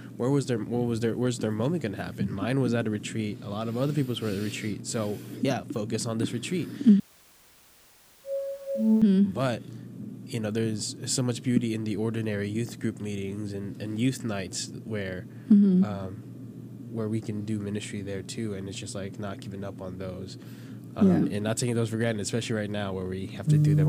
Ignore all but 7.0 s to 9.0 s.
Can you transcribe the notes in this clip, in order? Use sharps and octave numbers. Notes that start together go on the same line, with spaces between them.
C#5
A3